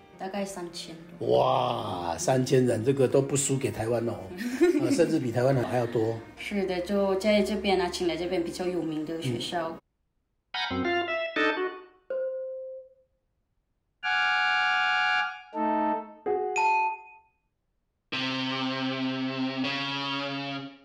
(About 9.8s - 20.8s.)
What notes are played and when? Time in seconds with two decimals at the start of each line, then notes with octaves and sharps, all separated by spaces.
10.54 F#5 G#5 A#5 B5 F6 G6
10.71 F#2 C4
10.85 F4 F5
11.08 E5
11.36 D4 D#4 A4 D#5 A5
11.57 F#4
12.10 C5
14.03 F#5 G#5 D6 F6
15.55 A3 D#4 A4
16.26 F#4 G#4
16.56 A5 D#7
18.13 C3
19.64 C#3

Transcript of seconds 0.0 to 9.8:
大概三千。哇，三千人，这个都不输给台湾哦，啊， 甚至比台湾人还要多。是的，就在这边啊，请来这边比较有名的学校。